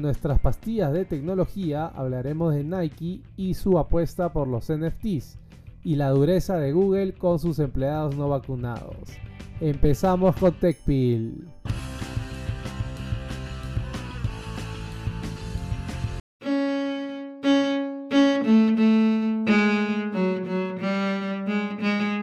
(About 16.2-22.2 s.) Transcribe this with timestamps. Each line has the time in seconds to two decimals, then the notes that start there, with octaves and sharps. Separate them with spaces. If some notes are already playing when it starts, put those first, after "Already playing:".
16.43 C#4
17.44 C#4
18.11 C#4
18.44 A3
18.78 A3
19.46 G#3
20.13 F#3
20.46 F#3
20.80 G3
21.47 G#3
21.81 G#3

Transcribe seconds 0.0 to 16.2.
nuestras pastillas de tecnología hablaremos de Nike y su apuesta por los NFTs y la dureza de Google con sus empleados no vacunados. Empezamos con TechPill.